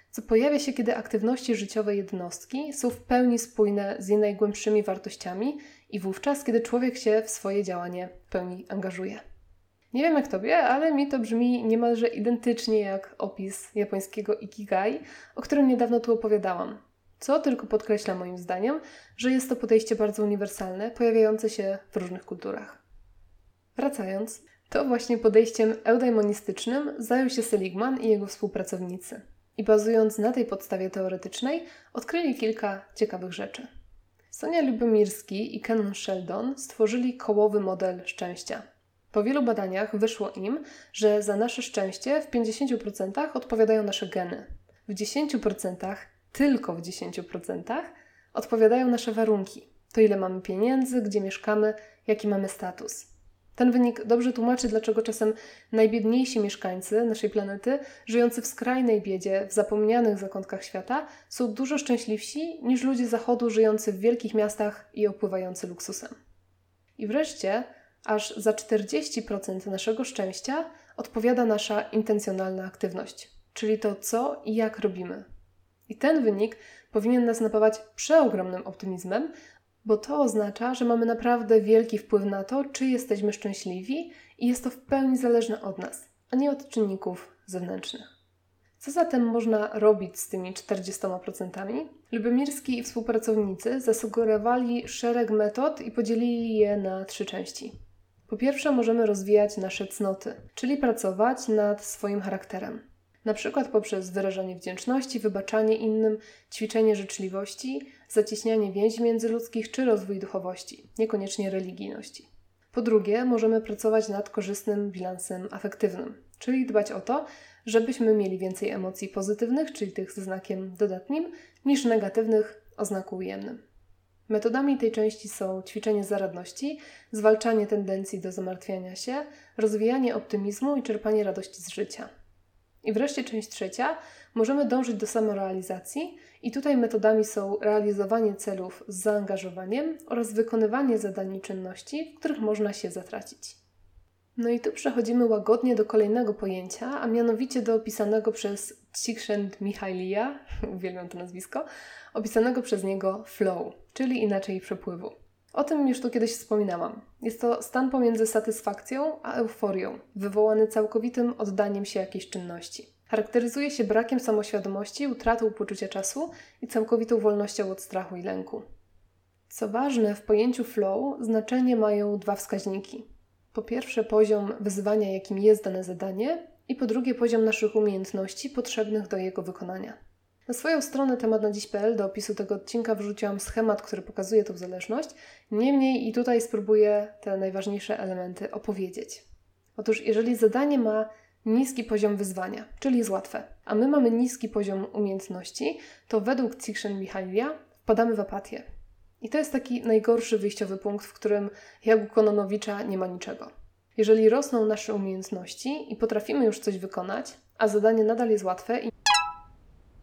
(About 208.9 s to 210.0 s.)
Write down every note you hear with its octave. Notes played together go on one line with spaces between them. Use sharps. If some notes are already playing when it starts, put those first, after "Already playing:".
G#5 B5 E6